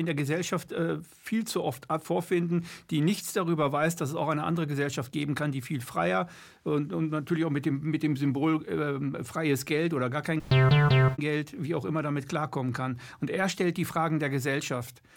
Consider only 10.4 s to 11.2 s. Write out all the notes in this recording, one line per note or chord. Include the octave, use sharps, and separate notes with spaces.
C3
D3
C3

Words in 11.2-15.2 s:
Geld, wie auch immer damit klarkommen kann. Und er stellt die Fragen der Gesellschaft.